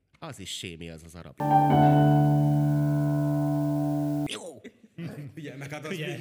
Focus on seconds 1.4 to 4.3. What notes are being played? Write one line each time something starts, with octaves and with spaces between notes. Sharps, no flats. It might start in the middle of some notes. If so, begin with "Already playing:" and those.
Already playing: D2 D3 D5 G5 A5
G5
D2 D3 F#5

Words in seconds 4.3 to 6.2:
Jó, Ugye, meg, hát az, Ugye.